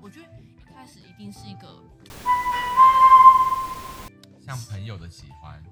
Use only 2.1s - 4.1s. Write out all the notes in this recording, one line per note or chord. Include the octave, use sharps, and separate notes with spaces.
B5
B5
C6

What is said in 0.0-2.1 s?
我觉得一开始一定是一个